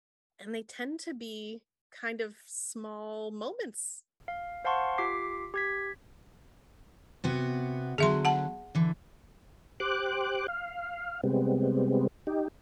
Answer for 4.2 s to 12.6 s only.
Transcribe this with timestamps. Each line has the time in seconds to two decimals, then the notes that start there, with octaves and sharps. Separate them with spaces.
4.28 F5
4.65 C5 F5 F#5 A5 C6 C#6
4.98 F4 G4 D6 B6 C7
5.54 G4 G#6 B6
7.24 C3 B3 F#4
7.98 D3 F#3 G#4 E5 C6
8.25 F#5 A5
8.75 D3 E3
9.80 G4 C5 D6 F#6
10.48 F5
11.23 C3 G3 G#3 B3 C4
12.27 D#4 G4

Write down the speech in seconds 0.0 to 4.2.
and they tend to be kind of small moments